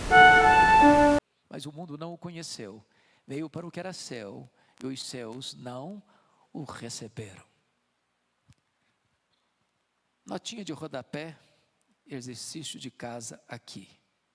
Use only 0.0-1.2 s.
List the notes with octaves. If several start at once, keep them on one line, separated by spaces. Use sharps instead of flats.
A4 F#5
A5
D4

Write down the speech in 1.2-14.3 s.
mas o mundo não o conheceu. Veio para o que era céu, e os céus não o receberam. Notinha de rodapé, exercício de casa aqui.